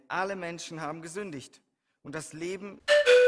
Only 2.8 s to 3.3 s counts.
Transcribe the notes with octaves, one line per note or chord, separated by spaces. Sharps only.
D5
B4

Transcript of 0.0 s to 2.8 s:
alle Menschen haben gesündigt und das Leben